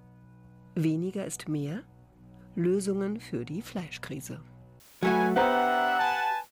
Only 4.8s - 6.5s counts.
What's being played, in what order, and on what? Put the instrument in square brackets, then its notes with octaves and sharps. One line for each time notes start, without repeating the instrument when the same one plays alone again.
[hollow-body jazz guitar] F#3 A3 F#4 [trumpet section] B4 G#5
[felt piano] B3 C5 A#5 [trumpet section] D4 E5 [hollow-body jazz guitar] G4 [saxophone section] F#5
[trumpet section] B4 G#5 A5